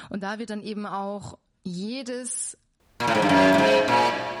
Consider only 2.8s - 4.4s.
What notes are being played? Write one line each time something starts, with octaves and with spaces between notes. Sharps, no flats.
A#2
A2
G#2
G2
F#2
A2
G#2
A#2